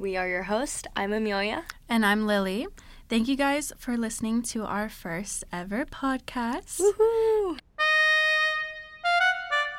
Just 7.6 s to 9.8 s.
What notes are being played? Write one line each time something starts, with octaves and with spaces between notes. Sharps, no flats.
D#5
F5
F#5
D5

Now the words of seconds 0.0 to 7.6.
We are your host. I'm Amelia. And I'm Lily. Thank you guys for listening to our first ever podcast. Woohoo!